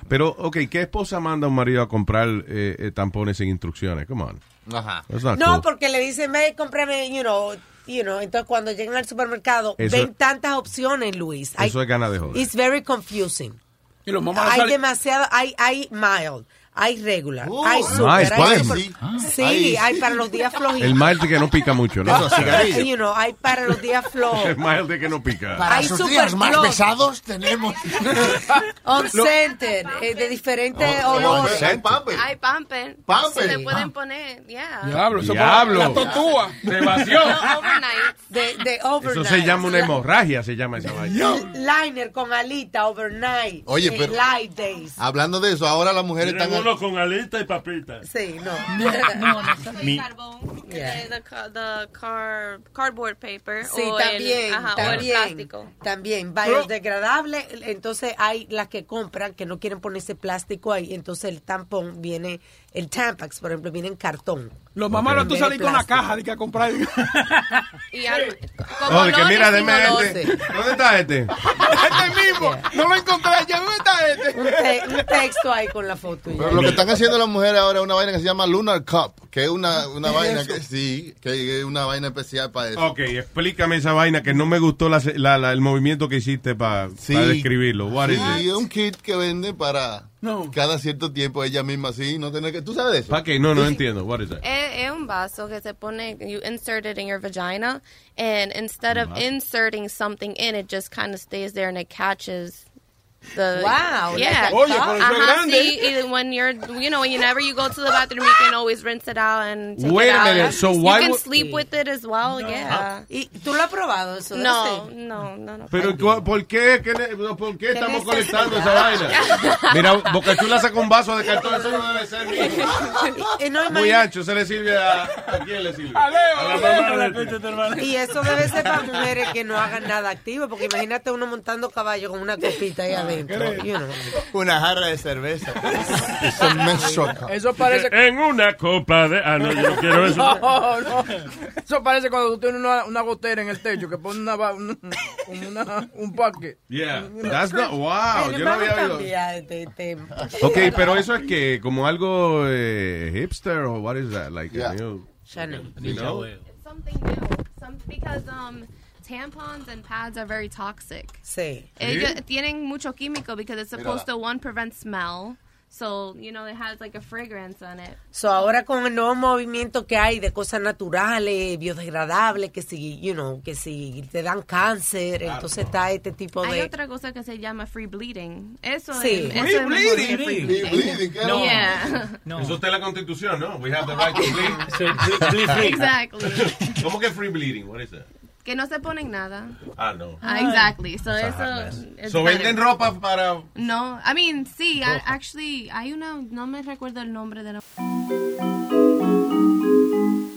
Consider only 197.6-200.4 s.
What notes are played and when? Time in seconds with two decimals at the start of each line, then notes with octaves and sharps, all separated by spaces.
197.78 F#3 B3 E4
198.08 B3 E4 G4 C5
198.38 F#3 B3 E4
198.70 C4 D#4 G#4 B4 E5
199.00 F#3 A#3 C#4 E4 G#4
199.31 G3 A#3 D#4
199.61 C4 D#4 G#4
199.91 G#3 C4 D#4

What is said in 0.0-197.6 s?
Pero, ok, ¿qué esposa manda a un marido a comprar eh, eh, tampones sin instrucciones? Come on. Ajá. No, cool. porque le dicen, ve, cómprame, you know, you know, entonces cuando llegan al supermercado Eso- ven tantas opciones, Luis. Eso es ganas de joder. It's very confusing. Y los mamás hay salen- demasiado, hay, hay mild, hay regular, Oh, hay nice, super, hay ¿cuál? super- Sí. Sí, Ahí. hay para los días flojitos. El mild que no pica mucho, ¿no? You know, hay para los días flojos. El mild de que no pica. Para Hay super días más close. pesados tenemos... On center, eh, de diferentes Oh, olores. hay pamper. Hay pamper. Pamper. Se le pueden Ah. poner, yeah. Diablo, eso Diablo. La tortuga. Se vació. No, overnight. De, de overnight. Eso se llama una hemorragia, se llama esa vaina. Liner con alita, overnight. Oye, eh, pero- Light days. Hablando de eso, ahora las mujeres están... uno con alita y papita. Sí, no. Mi- Carbón, Yeah. de- the, the car, cardboard paper. Sí, o también, el, ajá, o el también, plástico. también, biodegradable, entonces hay las que compran que no quieren ponerse plástico ahí, entonces el tampón viene, el Tampax, por ejemplo, viene en cartón. Los mamás no tú salís con una plástico. caja de que a comprar. Y al- que mira, deme este. ¿Dónde está este? este mismo. No lo encontré. ¿Ya dónde está este? Un, te- un texto ahí con la foto. ya. Pero lo que están haciendo las mujeres ahora es una vaina que se llama Lunar Cup, que es una, una ¿Qué es vaina eso? que sí, que es una vaina especial para eso. Ok, explícame esa vaina que no me gustó la, la- la- el movimiento que hiciste para Sí. describirlo. What is Sí, it? es un kit que vende para cada cierto tiempo ella misma así, no tener que... ¿Tú sabes de eso? ¿Para qué? No, no entiendo. What is it? Es, es un vaso que se pone, you insert it in your vagina, and instead of inserting something in, it just kind of stays there and it catches the. Wow, Yeah. like a Oye, pero eso Ajá, grande. sí, y when you're, you know, whenever you go to the bathroom, you can always rinse it out and take Wait it a out. minute, so you why can would- sleep with it as well, yeah. ¿Y tú lo has probado eso? No, ese? no, no, no. Pero ¿cu- ¿por qué, ¿Qué ¿por qué estamos conectando esa vaina? Mira, Boca Chula saca un vaso de cartón, eso no debe ser. Y, no, Muy ancho, se le sirve a... ¿A quién le sirve? A Leo, A a este. y eso debe ser para mujeres que no hagan nada activo, porque imagínate uno montando caballo con una copita ahí adentro. you know. Una jarra de cerveza. Eso parece. En una copa de... Ah, no, yo no quiero eso. No, no. Eso parece cuando tú tienes una, una gotera en el techo que pone una, una- un parque. Yeah, that's not... Wow, yo no había a oído... tema. Ok, pero eso es que como algo eh, hipster o what is that? Like, Yeah. you know, Chanel. you know? It's something new. Some, because um, tampons and pads are very toxic. Sí. Ellos tienen mucho químico because it's supposed to one prevent smell. So, you know, it has like a fragrance on it. So, ahora con el nuevo movimiento que hay de cosas naturales, biodegradables, que si, you know, que si te dan cáncer, entonces está este tipo Hay de... otra cosa que se llama free bleeding. Eso Sí. es, eso Free es que bleeding. free bleeding. bleeding, ¿qué No. Yeah. No. Eso está en la constitución, ¿no? We have the right to bleed. Bleed free. exactly. ¿Cómo que free bleeding? What is that? Que no se ponen nada. Ah, no. Ah, exactly. So eso. es So venden ropa para... No, I mean, sí, I- actually, hay una, no me recuerdo el nombre de la,